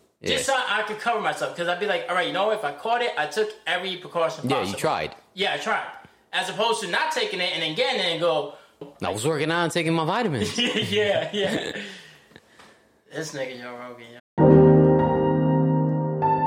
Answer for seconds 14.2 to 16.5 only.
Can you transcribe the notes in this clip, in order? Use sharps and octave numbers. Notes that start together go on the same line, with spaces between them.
D#2 D#3 G3 C4 A#5
A#5
A5